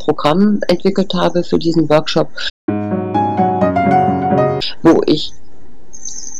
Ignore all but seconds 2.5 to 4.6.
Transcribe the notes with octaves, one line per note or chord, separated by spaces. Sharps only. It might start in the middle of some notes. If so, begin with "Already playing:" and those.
G#2
F#3
G#2 G#5
F#3 F#5
F#2 D#5
F5
C#3 F#3
F#5
F#2
F#5
C#3 F#3
D#5